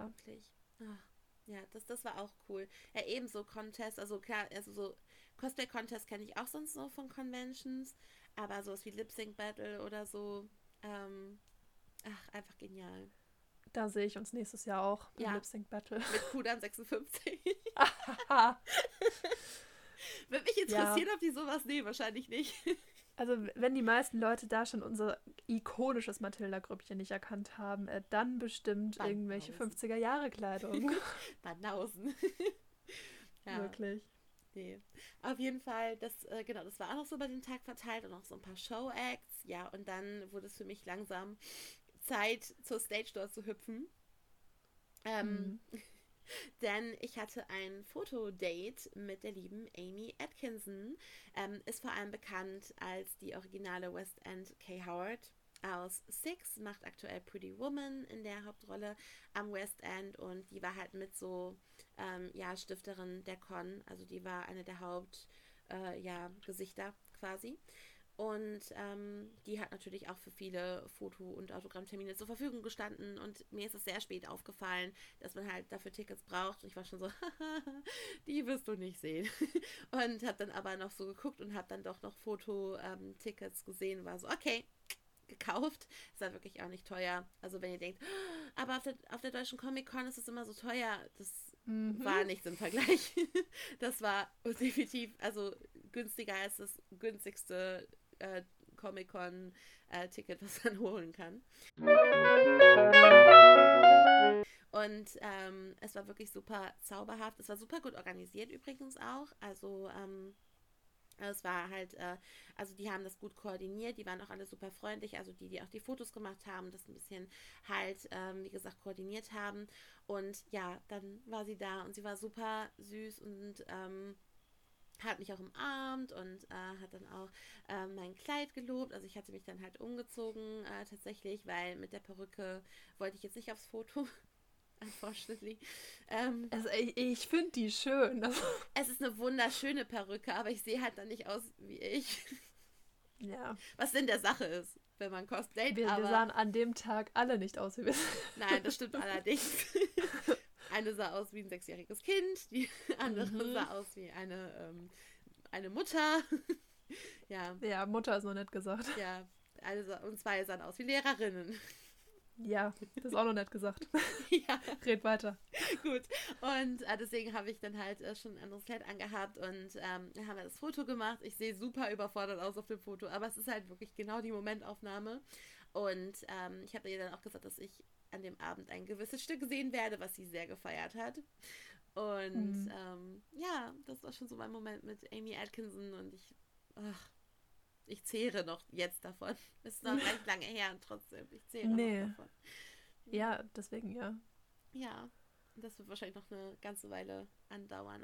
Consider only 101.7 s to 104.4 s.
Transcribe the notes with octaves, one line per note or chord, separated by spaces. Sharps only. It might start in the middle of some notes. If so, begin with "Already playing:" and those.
D#2
D5
B3 D#5
D5
D#2 C#5
B3 B4
C5
C#3
B2 C#5
G#3
G#3 C#5
D#5
B2 D5
B2 F5
E5
B2
C#4 E5
B2
F5
C#4
C#4 F#5
G#3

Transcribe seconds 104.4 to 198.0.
Und ähm, es war wirklich super zauberhaft. Es war super gut organisiert übrigens auch. Also ähm, es war halt, äh, also die haben das gut koordiniert, die waren auch alle super freundlich, also die, die auch die Fotos gemacht haben, das ein bisschen halt, ähm, wie gesagt, koordiniert haben. Und ja, dann war sie da und sie war super süß und ähm, hat mich auch umarmt und äh, hat dann auch äh, mein Kleid gelobt. Also ich hatte mich dann halt umgezogen äh, tatsächlich, weil mit der Perücke wollte ich jetzt nicht aufs Foto. Unfortunately. Ähm, Also, ich, ich finde die schön. Es ist eine wunderschöne Perücke, aber ich sehe halt dann nicht aus wie ich. ja. Was Sinn der Sache ist, wenn man cosplayt. Wir, aber wir sahen an dem Tag alle nicht aus wie wir Nein, das stimmt allerdings. Eine sah aus wie ein sechsjähriges Kind, die andere sah aus wie eine, ähm, eine Mutter. ja, Ja, Mutter ist noch nett gesagt. ja. Eine sah, und zwei sahen aus wie Lehrerinnen. Ja, das ist auch noch nett gesagt. ja, Red weiter. gut. Und äh, deswegen habe ich dann halt äh, schon ein anderes Kleid angehabt und ähm, haben wir das Foto gemacht. Ich sehe super überfordert aus auf dem Foto, aber es ist halt wirklich genau die Momentaufnahme. Und ähm, ich habe ihr dann auch gesagt, dass ich an dem Abend ein gewisses Stück sehen werde, was sie sehr gefeiert hat. Und ähm, ja, das war schon so mein Moment mit Amy Atkinson und ich, ach, ich zehre noch jetzt davon. Es ist noch recht lange her und trotzdem, ich zehre Nee. noch davon. Ja, deswegen ja. Ja. Das wird wahrscheinlich noch eine ganze Weile andauern.